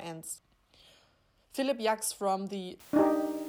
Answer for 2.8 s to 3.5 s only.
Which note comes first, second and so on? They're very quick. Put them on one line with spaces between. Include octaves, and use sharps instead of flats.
D4 D#4 G4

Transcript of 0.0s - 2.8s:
ends. Philipp Jacks from the